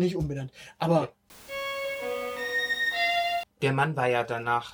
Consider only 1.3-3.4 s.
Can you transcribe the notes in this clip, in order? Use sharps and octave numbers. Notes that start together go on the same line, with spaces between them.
C#5
B3
A#6
F5